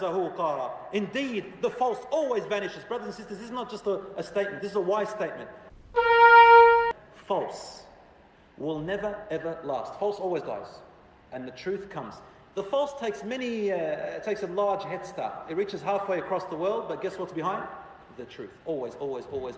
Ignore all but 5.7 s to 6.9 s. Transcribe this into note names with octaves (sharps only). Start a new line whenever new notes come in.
A#4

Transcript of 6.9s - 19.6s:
False will never ever last. False always dies. And the truth comes. The false takes many, uh, takes a large head start. It reaches halfway across the world, but guess what's behind? The truth. Always, always, always,